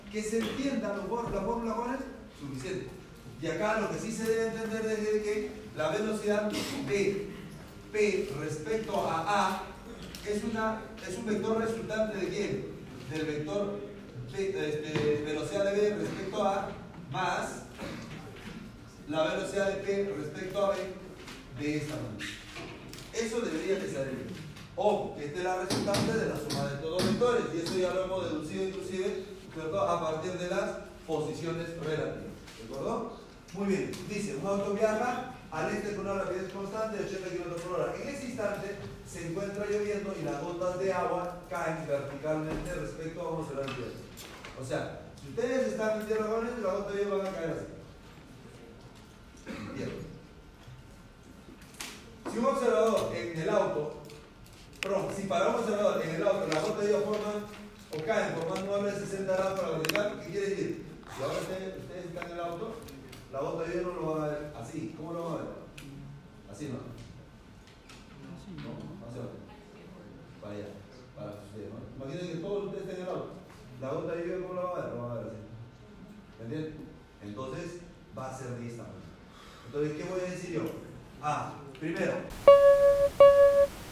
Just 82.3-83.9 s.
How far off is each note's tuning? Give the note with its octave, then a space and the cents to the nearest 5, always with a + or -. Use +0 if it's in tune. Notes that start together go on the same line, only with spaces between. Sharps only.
C#5 +25
C#5 +25